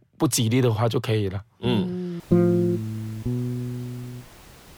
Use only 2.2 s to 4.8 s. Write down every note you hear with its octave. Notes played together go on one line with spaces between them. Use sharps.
A2 F3
B2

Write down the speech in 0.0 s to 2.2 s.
不吉利的话就可以了。嗯